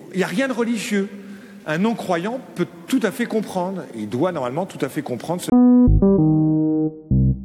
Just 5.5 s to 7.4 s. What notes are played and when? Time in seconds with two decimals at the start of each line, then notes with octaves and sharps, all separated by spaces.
5.52 B3
5.87 G#1
6.02 G3
6.18 D#3
7.11 C2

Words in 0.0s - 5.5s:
Il n'y a rien de religieux. Un non-croyant peut tout à fait comprendre, il doit normalement tout à fait comprendre ce